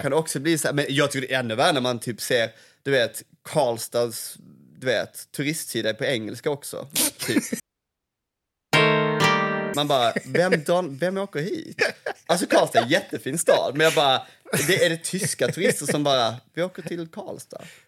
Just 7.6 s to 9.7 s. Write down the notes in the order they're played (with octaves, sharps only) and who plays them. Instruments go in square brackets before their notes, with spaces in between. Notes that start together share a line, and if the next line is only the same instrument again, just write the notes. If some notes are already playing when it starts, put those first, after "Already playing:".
[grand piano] D#3 A3 [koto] A#4 C5 C#5
[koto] G3 A#3 G4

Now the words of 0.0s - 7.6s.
kan också bli så här, men jag tycker det är ännu värre när man typ ser, du vet, Karlstads, du vet, turistsida på engelska också. Typ.